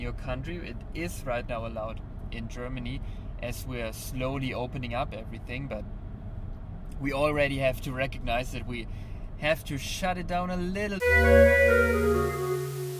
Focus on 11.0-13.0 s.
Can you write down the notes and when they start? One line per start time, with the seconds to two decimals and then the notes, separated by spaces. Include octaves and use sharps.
11.01 D#2 B4
11.24 C#5
11.45 D#2 B4
11.68 A#4
11.86 A#4
11.91 C#3 G#4
12.14 F#4
12.29 G#4
12.36 F#4